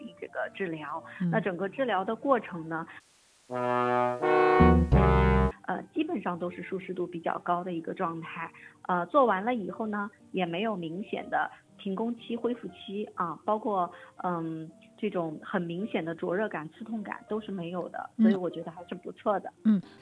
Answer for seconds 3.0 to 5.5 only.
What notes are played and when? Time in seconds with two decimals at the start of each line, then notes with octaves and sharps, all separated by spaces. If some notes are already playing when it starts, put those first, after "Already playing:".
3.51 B2
4.21 B2 D#3 F#4
4.60 D#2 F3 B3
4.92 C2 F#2 D#3 G3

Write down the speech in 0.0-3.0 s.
这个治疗，那整个治疗的过程呢，